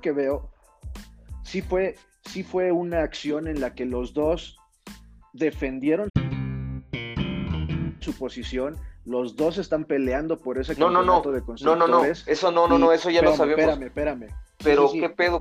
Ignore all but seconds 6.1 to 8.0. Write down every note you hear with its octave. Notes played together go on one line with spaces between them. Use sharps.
C3 E3 C4
C2 C3
A#2
F#1 C2 D3 F3
D#2 D#3
F1 E2 D3 E3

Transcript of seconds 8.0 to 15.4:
su posición, los dos están peleando por ese no, campeonato de constructores. No, no, no, eso no, no, no, eso ya lo sabemos. Espérame, espérame. Pero ¿qué pedo